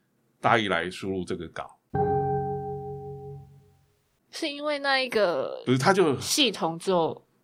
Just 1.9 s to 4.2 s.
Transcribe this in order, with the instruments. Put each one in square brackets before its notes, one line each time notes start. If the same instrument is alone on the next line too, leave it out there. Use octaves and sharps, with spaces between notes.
[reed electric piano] C#2 F#2 C#3 G#4 G5